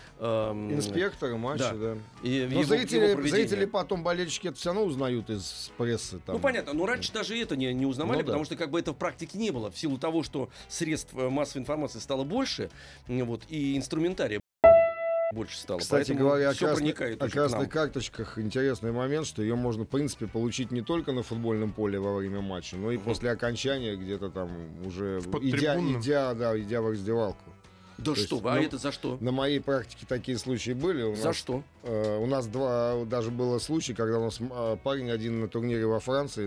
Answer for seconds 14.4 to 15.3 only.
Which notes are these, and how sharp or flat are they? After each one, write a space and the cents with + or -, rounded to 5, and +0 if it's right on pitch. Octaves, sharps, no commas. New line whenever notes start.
E5 +10